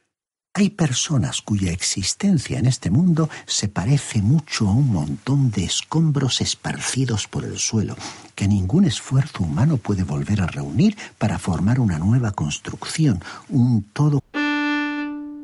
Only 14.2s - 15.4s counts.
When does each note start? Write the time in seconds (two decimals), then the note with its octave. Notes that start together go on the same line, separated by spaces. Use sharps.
14.35 D4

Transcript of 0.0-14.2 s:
Hay personas cuya existencia en este mundo se parece mucho a un montón de escombros esparcidos por el suelo, que ningún esfuerzo humano puede volver a reunir para formar una nueva construcción, un todo